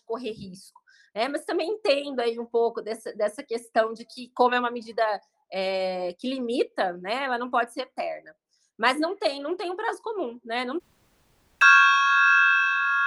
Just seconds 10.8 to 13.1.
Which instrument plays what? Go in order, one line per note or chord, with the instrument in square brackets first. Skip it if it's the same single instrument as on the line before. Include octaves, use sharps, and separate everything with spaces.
[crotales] C#6 F6 G6 G#6 E7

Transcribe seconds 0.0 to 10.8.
correr risco. Né? Mas também entendo aí um pouco dessa, dessa questão de que, como é uma medida é, que limita, né? Ela não pode ser eterna. Mas não tem, não tem um prazo comum, né? Não